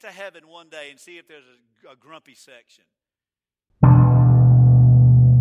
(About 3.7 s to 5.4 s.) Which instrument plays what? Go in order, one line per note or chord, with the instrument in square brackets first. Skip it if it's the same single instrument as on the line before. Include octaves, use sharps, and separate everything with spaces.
[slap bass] E1 D2 B2 D4